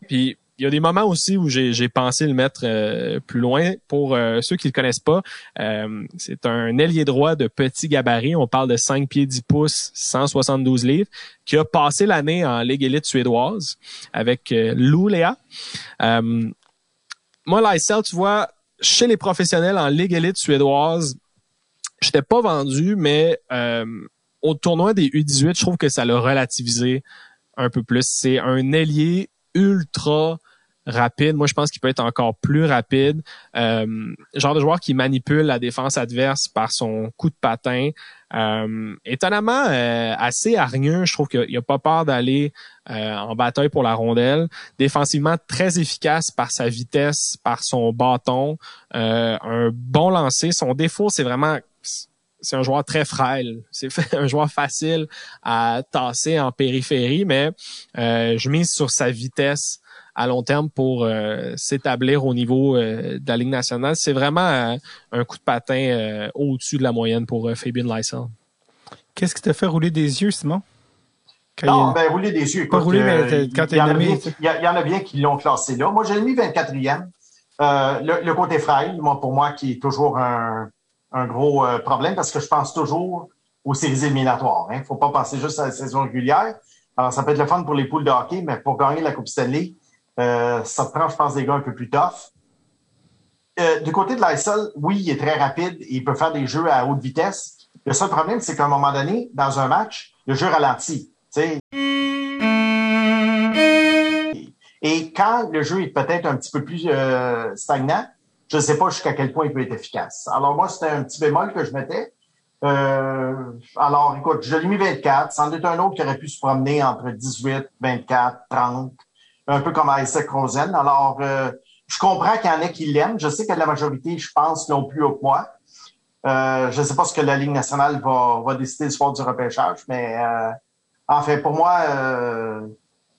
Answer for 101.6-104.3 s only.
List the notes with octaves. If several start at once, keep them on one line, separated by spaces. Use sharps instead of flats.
C#4
A3
D#4 D#5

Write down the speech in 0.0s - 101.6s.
Puis il y a des moments aussi où j'ai pensé le mettre euh, plus loin. Pour euh, ceux qui le connaissent pas, euh, c'est un ailier droit de petit gabarit. On parle de 5 pieds 10 pouces, 172 livres, qui a passé l'année en Ligue élite suédoise avec euh, Luleå. Euh, moi, Lysel, tu vois, chez les professionnels en Ligue élite suédoise, j'étais pas vendu, mais euh, au tournoi des U18, je trouve que ça l'a relativisé un peu plus. C'est un ailier ultra rapide. Moi, je pense qu'il peut être encore plus rapide. Euh, genre de joueur qui manipule la défense adverse par son coup de patin. Euh, étonnamment, euh, assez hargneux. Je trouve qu'il a pas peur d'aller euh, en bataille pour la rondelle. Défensivement, très efficace par sa vitesse, par son bâton. Euh, un bon lancer. Son défaut, c'est vraiment c'est un joueur très frêle. C'est un joueur facile à tasser en périphérie, mais euh, je mise sur sa vitesse à long terme pour euh, s'établir au niveau euh, de la Ligue nationale. C'est vraiment euh, un coup de patin euh, au-dessus de la moyenne pour euh, Fabien Lysel. Qu'est-ce qui te fait rouler des yeux, Simon? Quand Non, il- ben, rouler des yeux. Pas rouler, mais quand il y en a nommé, y, en a bien qui l'ont classé là. Moi, j'ai mis 24e. Euh, le, le côté moi, pour moi, qui est toujours un, un gros euh, problème parce que je pense toujours aux séries éliminatoires. Il hein. faut pas penser juste à la saison régulière. Alors, ça peut être le fun pour les poules de hockey, mais pour gagner la Coupe Stanley, euh, ça te prend, je pense, des gars un peu plus tough. Euh, du côté de l'ISL, oui, il est très rapide il peut faire des jeux à haute vitesse. Le seul problème, c'est qu'à un moment donné, dans un match, le jeu ralentit.